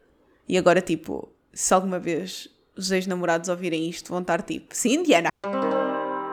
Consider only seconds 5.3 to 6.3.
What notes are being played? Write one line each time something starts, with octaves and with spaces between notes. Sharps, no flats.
G3
C4
D#3
C4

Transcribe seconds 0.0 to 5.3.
E agora, tipo, se alguma vez os ex-namorados ouvirem isto, vão estar tipo: Sim, Diana,